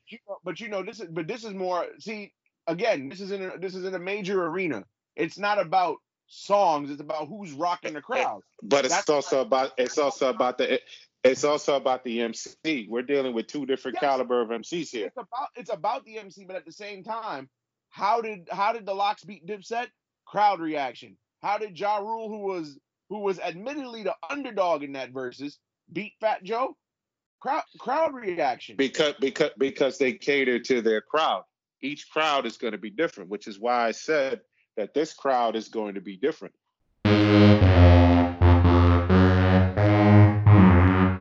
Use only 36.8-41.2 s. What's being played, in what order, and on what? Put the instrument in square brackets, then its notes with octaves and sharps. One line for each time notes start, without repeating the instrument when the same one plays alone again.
[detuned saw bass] G#2
F#2
F2
F2
F2
F#2
G#2
G#2
F#2
F2
F#2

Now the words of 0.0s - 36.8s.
you know, but you know this is but this is more see again this is in a, this is in a major arena. It's not about songs. It's about who's rocking the crowd. But it's That's also about it's also about the it's also about the MC. We're dealing with two different Yes. caliber of MCs here. It's about it's about the MC, but at the same time, how did how did the LOX beat Dipset? Crowd reaction. How did Ja Rule, who was who was admittedly the underdog in that versus, beat Fat Joe? Crowd crowd reaction. because because because they cater to their crowd. Each crowd is going to be different, which is why I said that this crowd is going to be different.